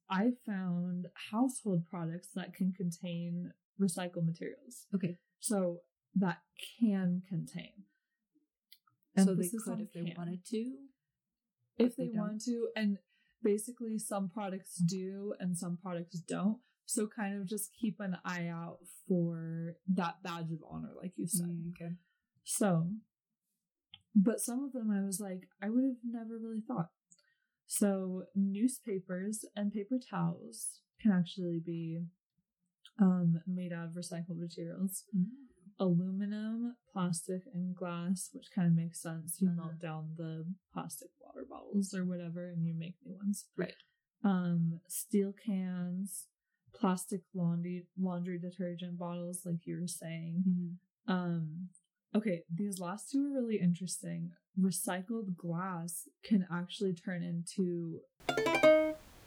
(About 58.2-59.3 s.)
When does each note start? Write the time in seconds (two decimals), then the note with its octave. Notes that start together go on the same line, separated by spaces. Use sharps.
58.29 F5
58.37 A4
58.46 E4
58.55 G5
58.63 D#4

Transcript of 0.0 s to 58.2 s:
I found household products that can contain recycled materials. Okay. So that can contain. So they could if they can. wanted to. If they they to. And basically, some products do and some products don't. So kind of just keep an eye out for that badge of honor, like you said. Mm, okay. So, but some of them I was like, I would have never really thought. So, newspapers and paper towels can actually be um, made out of recycled materials. Aluminum, plastic, and glass, which kind of makes sense. You Uh-huh. melt down the plastic water bottles or whatever, and you make new ones. Right. Um, steel cans, plastic laundry laundry detergent bottles, like you were saying. Mhm. Um, okay, these last two are really interesting. Recycled glass can actually turn into